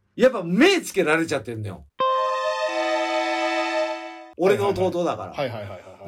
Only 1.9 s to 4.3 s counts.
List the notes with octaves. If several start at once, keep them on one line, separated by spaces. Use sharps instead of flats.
C5 D#5 A5
E4 F#5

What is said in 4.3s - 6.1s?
俺の弟だから。はいはいはいはい。